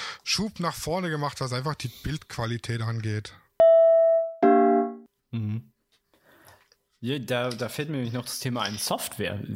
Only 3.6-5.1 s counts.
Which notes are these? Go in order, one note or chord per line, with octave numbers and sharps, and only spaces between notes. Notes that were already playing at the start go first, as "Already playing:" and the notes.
Already playing: E5
A#3 D4 G4 F5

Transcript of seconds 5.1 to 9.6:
Mhm. Ja, da, da fällt mir nämlich noch das Thema ein Software.